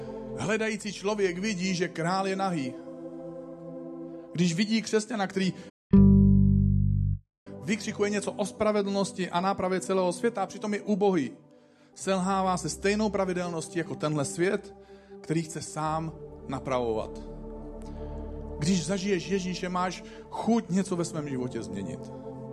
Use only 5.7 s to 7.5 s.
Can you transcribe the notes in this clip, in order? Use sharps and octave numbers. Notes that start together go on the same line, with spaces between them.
G1 G3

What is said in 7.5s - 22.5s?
vykřikuje něco o spravedlnosti a nápravě celého světa a přitom je ubohý, selhává se stejnou pravidelností jako tenhle svět, který chce sám napravovat. Když zažiješ Ježíše, máš chuť něco ve svém životě změnit.